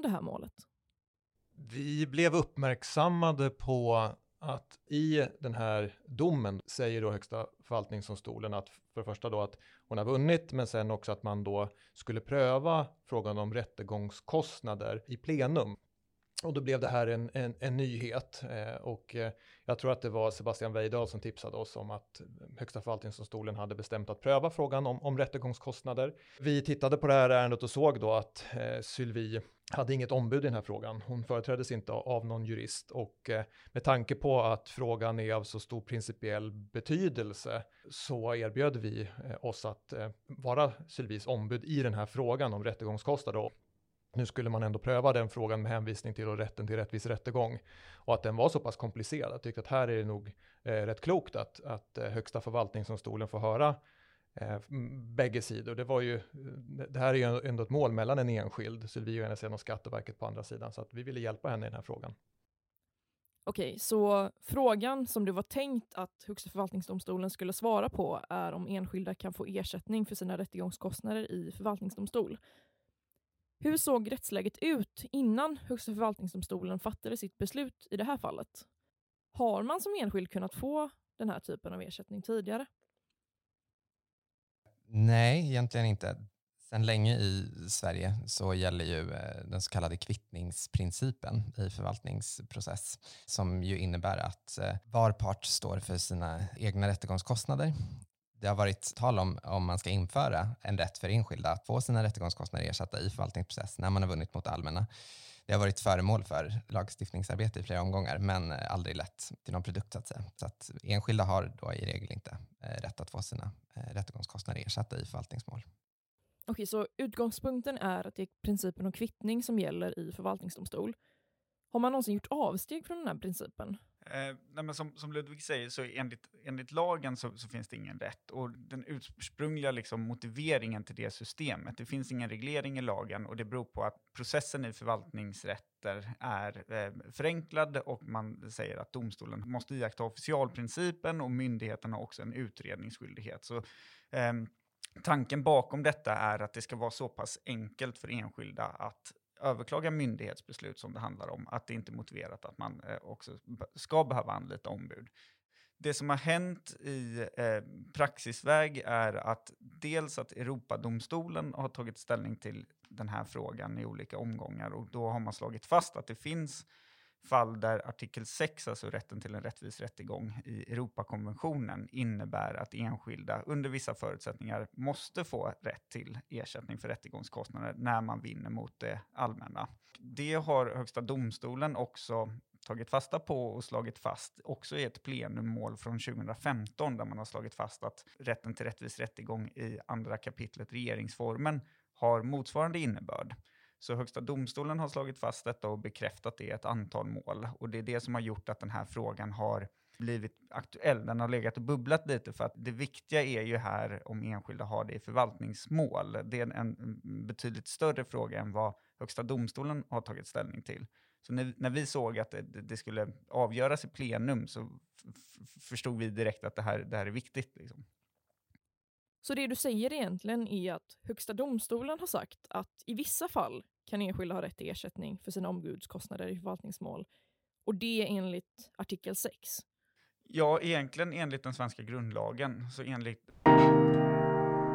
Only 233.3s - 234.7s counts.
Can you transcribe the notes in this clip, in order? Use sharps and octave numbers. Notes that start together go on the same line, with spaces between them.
C3 D#3 A#3 A#5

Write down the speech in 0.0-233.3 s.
det här målet? Vi blev uppmärksammade på att i den här domen säger då Högsta förvaltningsdomstolen att för det första då att hon har vunnit, men sen också att man då skulle pröva frågan om rättegångskostnader i plenum. Och då blev det här en, en, en nyhet eh, och eh, jag tror att det var Sebastian Weidal som tipsade oss om att Högsta förvaltningsdomstolen hade bestämt att pröva frågan om, om rättegångskostnader. Vi tittade på det här ärendet och såg då att eh, Sylvie hade inget ombud i den här frågan. Hon företräddes inte av någon jurist och eh, med tanke på att frågan är av så stor principiell betydelse så erbjöd vi eh, oss att eh, vara Sylvies ombud i den här frågan om rättegångskostnader nu skulle man ändå pröva den frågan med hänvisning till rätten till rättvis rättegång och att den var så pass komplicerad. Jag tyckte att här är det nog eh, rätt klokt att, att eh, Högsta förvaltningsdomstolen får höra eh, bägge sidor. Det, var ju, eh, det här är ju ändå ett mål mellan en enskild, Sylvie å ena sidan och Skatteverket på andra sidan, så att vi ville hjälpa henne i den här frågan. Okej, så frågan som det var tänkt att Högsta förvaltningsdomstolen skulle svara på är om enskilda kan få ersättning för sina rättegångskostnader i förvaltningsdomstol. Hur såg rättsläget ut innan Högsta förvaltningsdomstolen fattade sitt beslut i det här fallet? Har man som enskild kunnat få den här typen av ersättning tidigare? Nej, egentligen inte. Sedan länge i Sverige så gäller ju eh, den så kallade kvittningsprincipen i förvaltningsprocess som ju innebär att eh, var part står för sina egna rättegångskostnader det har varit tal om om man ska införa en rätt för enskilda att få sina rättegångskostnader ersatta i förvaltningsprocess när man har vunnit mot det allmänna. Det har varit föremål för lagstiftningsarbete i flera omgångar men aldrig lett till någon produkt så att säga. Så att enskilda har då i regel inte eh, rätt att få sina eh, rättegångskostnader ersatta i förvaltningsmål. Okej, så utgångspunkten är att det är principen om kvittning som gäller i förvaltningsdomstol. Har man någonsin gjort avsteg från den här principen? Eh, nej, som, som, Ludvig säger, så enligt, enligt lagen så, så, finns det ingen rätt. Och den ursprungliga liksom, motiveringen till det systemet, det finns ingen reglering i lagen och det beror på att processen i förvaltningsrätter är eh, förenklad och man säger att domstolen måste iaktta officialprincipen och myndigheten har också en utredningsskyldighet. Så, eh, tanken bakom detta är att det ska vara så pass enkelt för enskilda att överklaga myndighetsbeslut som det handlar om, att det inte är motiverat att man eh, också ska behöva anlita ombud. Det som har hänt i eh, praxisväg är att dels att Europadomstolen har tagit ställning till den här frågan i olika omgångar och då har man slagit fast att det finns fall där artikel 6, alltså rätten till en rättvis rättegång i Europakonventionen, innebär att enskilda under vissa förutsättningar måste få rätt till ersättning för rättegångskostnader när man vinner mot det allmänna. Det har Högsta domstolen också tagit fasta på och slagit fast, också i ett plenummål från 2015, där man har slagit fast att rätten till rättvis rättegång i andra kapitlet regeringsformen har motsvarande innebörd. Så Högsta domstolen har slagit fast detta och bekräftat det i ett antal mål. Och det är det som har gjort att den här frågan har blivit aktuell. Den har legat och bubblat lite för att det viktiga är ju här om enskilda har det i förvaltningsmål. Det är en betydligt större fråga än vad Högsta domstolen har tagit ställning till. Så när, när vi såg att det, det, skulle avgöras i plenum så förstod vi direkt att det här, det här är viktigt. Liksom. Så det du säger egentligen är att Högsta domstolen har sagt att i vissa fall kan enskilda ha rätt till ersättning för sina ombudskostnader i förvaltningsmål och det enligt artikel 6. Ja, egentligen enligt den svenska grundlagen, så enligt